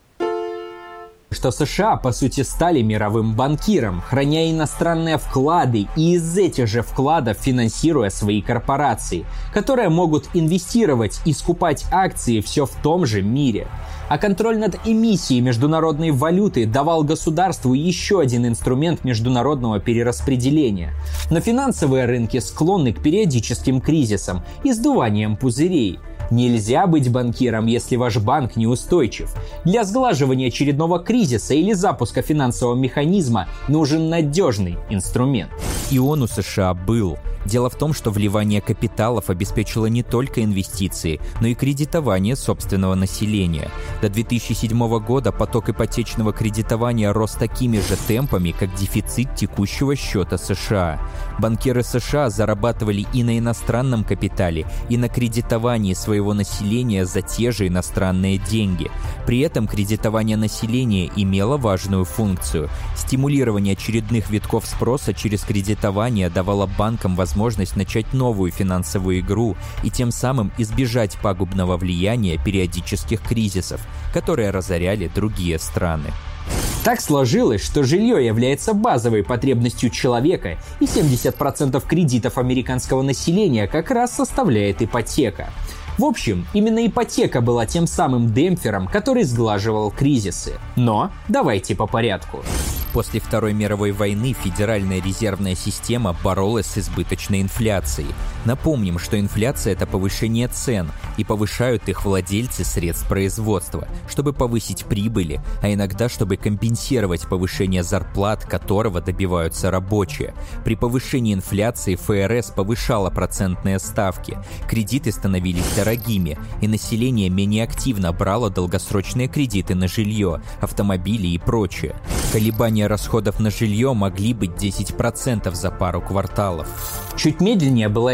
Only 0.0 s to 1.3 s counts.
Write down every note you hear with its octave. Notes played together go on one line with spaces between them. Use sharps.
F4 A4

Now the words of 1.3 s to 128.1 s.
что США по сути стали мировым банкиром, храня иностранные вклады и из этих же вкладов финансируя свои корпорации, которые могут инвестировать и скупать акции все в том же мире. А контроль над эмиссией международной валюты давал государству еще один инструмент международного перераспределения. Но финансовые рынки склонны к периодическим кризисам и сдуваниям пузырей– Нельзя быть банкиром, если ваш банк неустойчив. Для сглаживания очередного кризиса или запуска финансового механизма нужен надежный инструмент. И он у США был. Дело в том, что вливание капиталов обеспечило не только инвестиции, но и кредитование собственного населения. До 2007 года поток ипотечного кредитования рос такими же темпами, как дефицит текущего счета США. Банкиры США зарабатывали и на иностранном капитале, и на кредитовании своего населения за те же иностранные деньги. При этом кредитование населения имело важную функцию. Стимулирование очередных витков спроса через кредитование давало банкам возможность начать новую финансовую игру и тем самым избежать пагубного влияния периодических кризисов, которые разоряли другие страны. Так сложилось, что жилье является базовой потребностью человека, и 70% кредитов американского населения как раз составляет ипотека. В общем, именно ипотека была тем самым демпфером, который сглаживал кризисы. Но давайте по порядку. После Второй мировой войны Федеральная резервная система боролась с избыточной инфляцией. Напомним, что инфляция– это повышение цен, и повышают их владельцы средств производства, чтобы повысить прибыли, а иногда чтобы компенсировать повышение зарплат, которого добиваются рабочие. При повышении инфляции ФРС повышала процентные ставки, кредиты становились дорогими, и население менее активно брало долгосрочные кредиты на жилье, автомобили и прочее. Колебания расходов на жилье могли быть 10% за пару кварталов. Чуть медленнее была